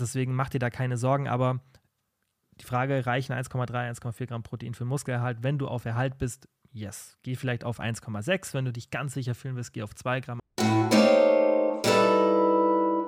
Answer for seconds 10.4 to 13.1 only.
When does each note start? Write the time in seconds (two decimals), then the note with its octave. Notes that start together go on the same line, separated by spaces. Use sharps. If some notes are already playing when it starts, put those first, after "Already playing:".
10.58 A2 F#4
10.91 A3 A#3 D#4 G4 C5 C#5
11.84 G3 D#4 E4 F#4 A4 B4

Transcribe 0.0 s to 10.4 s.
Deswegen mach dir da keine Sorgen. Aber die Frage, reichen 1,3, 1,4 Gramm Protein für Muskelerhalt? Wenn du auf Erhalt bist, Yes, geh vielleicht auf 1,6. Wenn du dich ganz sicher fühlen willst, geh auf 2 Gramm.